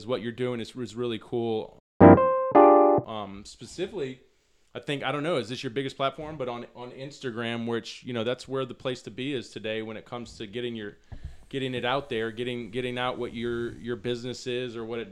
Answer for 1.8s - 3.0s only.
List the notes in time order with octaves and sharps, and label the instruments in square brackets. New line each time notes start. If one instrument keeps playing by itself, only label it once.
[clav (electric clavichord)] G2 F3 A#3 C4 D4 E4
C5
D4 F4 G4 G#4 D5